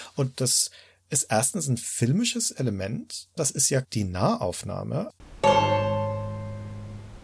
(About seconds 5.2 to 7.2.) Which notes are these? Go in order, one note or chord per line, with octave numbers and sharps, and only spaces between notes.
G#1 C5 C#5 A5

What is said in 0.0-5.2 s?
Und das ist erstens ein filmisches Element. Das ist ja die Nahaufnahme.